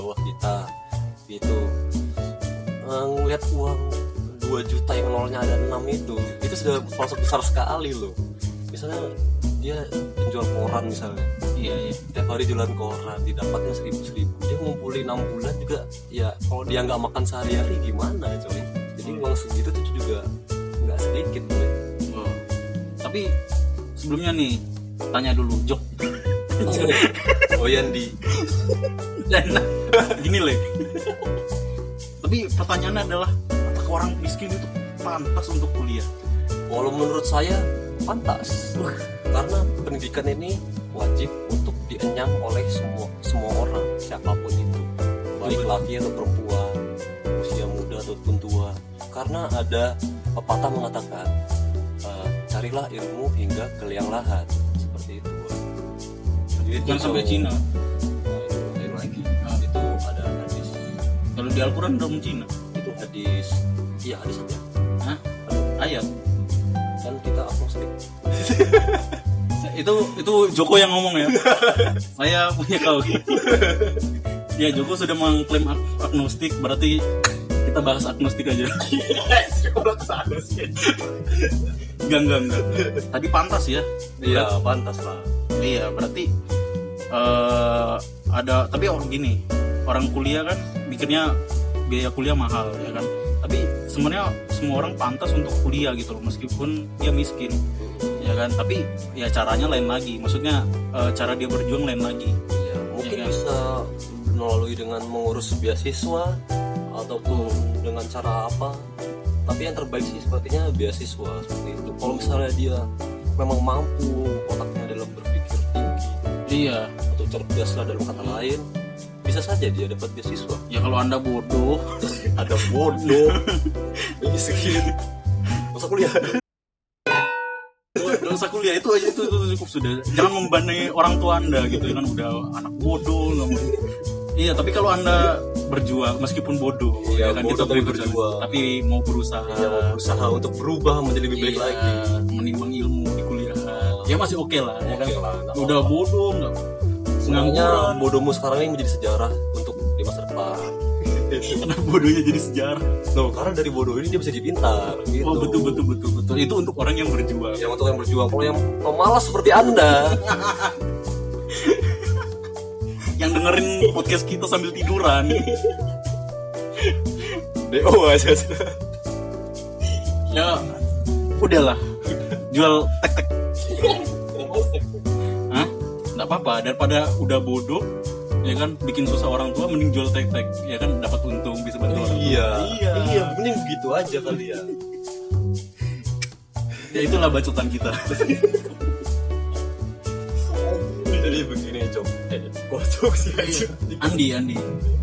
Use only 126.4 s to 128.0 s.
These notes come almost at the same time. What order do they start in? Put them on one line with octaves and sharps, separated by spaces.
B4 A#5 A5